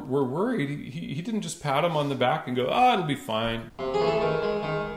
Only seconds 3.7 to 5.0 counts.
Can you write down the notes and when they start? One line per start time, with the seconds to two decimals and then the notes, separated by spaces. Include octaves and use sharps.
3.79 C3
3.94 G#4
4.00 E3 A3
4.07 A4
4.21 D#3
4.42 G#3
4.63 D#3